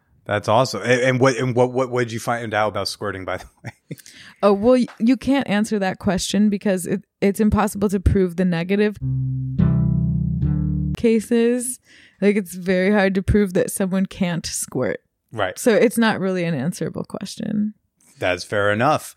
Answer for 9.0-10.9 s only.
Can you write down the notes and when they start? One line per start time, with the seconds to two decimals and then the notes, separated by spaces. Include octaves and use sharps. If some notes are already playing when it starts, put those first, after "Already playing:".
Already playing: C2 C3 C4
9.58 D2 C3 E3 G3
10.41 D2 D3 F#3